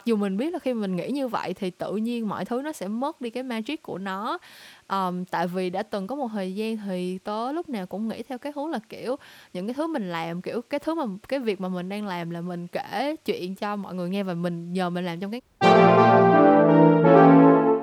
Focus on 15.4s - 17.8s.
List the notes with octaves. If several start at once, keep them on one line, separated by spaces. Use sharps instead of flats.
A#2 F3 A3 G4
G4
F4
G4
E3 A3 D4
A#4
E3 A#3 C#4 F4 A4
G4
A4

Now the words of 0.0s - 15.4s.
dù mình biết là khi mình nghĩ như vậy thì tự nhiên mọi thứ nó sẽ mất đi cái magic của nó. Um, tại vì đã từng có một thời gian thì tớ lúc nào cũng nghĩ theo cái hướng là kiểu những cái thứ mình làm kiểu cái thứ mà cái việc mà mình đang làm là mình kể chuyện cho mọi người nghe và mình nhờ mình làm trong cái